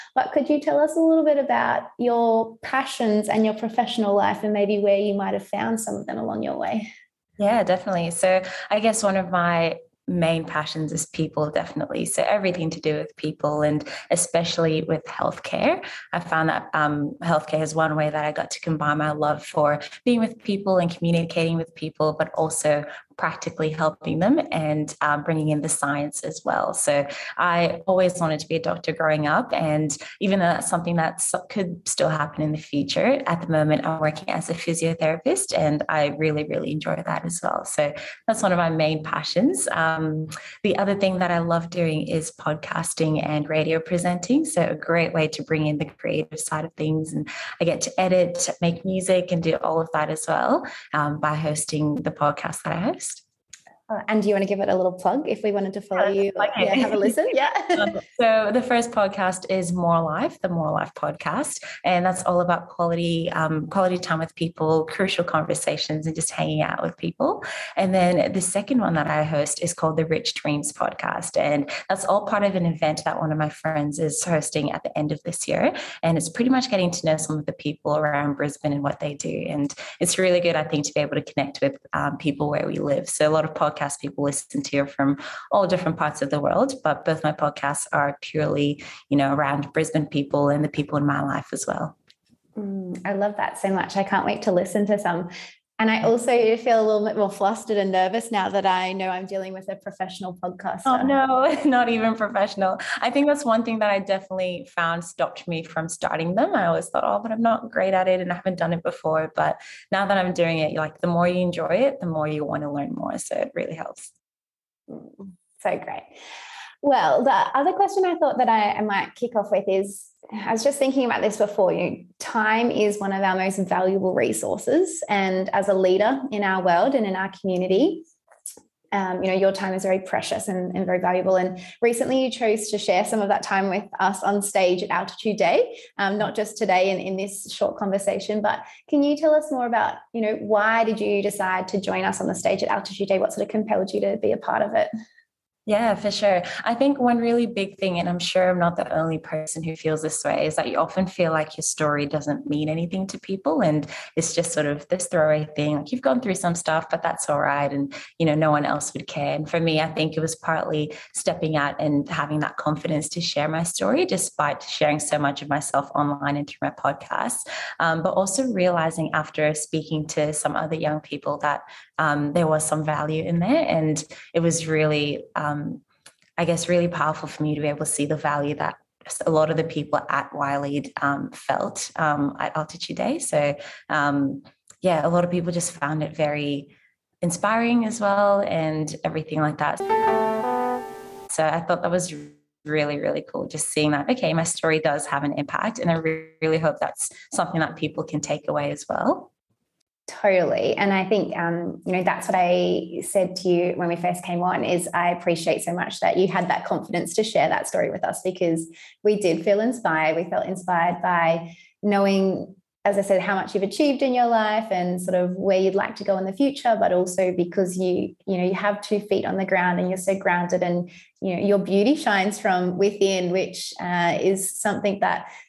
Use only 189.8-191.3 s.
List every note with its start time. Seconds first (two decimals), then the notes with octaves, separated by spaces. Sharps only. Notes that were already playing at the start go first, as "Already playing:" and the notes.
Already playing: G4
189.89 A4
190.03 A4
190.07 A3 G4
190.43 B3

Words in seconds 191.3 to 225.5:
So I thought that was really, really cool just seeing that, okay, my story does have an impact. And I really hope that's something that people can take away as well. Totally. And I think, um, you know, that's what I said to you when we first came on is I appreciate so much that you had that confidence to share that story with us because we did feel inspired. We felt inspired by knowing, as I said, how much you've achieved in your life and sort of where you'd like to go in the future, but also because you, you know, you have two feet on the ground and you're so grounded and, you know, your beauty shines from within, which uh, is something that